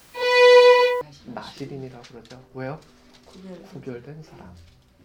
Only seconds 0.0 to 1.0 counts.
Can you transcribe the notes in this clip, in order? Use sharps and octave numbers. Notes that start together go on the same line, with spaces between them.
B4